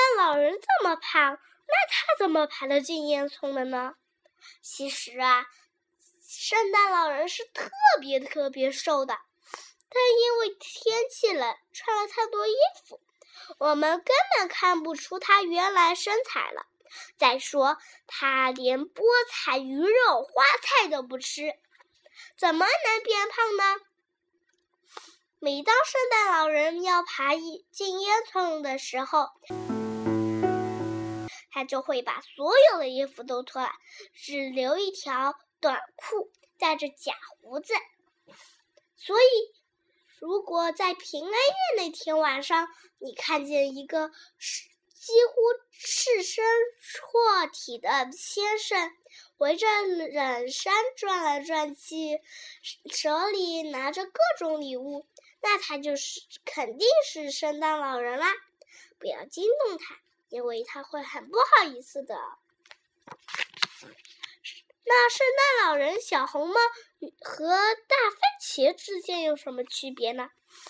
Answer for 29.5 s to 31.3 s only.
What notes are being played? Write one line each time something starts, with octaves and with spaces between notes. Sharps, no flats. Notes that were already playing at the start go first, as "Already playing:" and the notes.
Already playing: A2 F#4
A3
A2
F#4
A2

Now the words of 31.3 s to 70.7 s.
他就会把所有的衣服都脱了，只留一条短裤，带着假胡子。所以，如果在平安夜那天晚上，你看见一个几乎赤身裸体的先生围着冷山转来转去，手里拿着各种礼物，那他就是肯定是圣诞老人啦！不要惊动他，因为他会很不好意思的。那圣诞老人小红帽和大番茄之间有什么区别呢？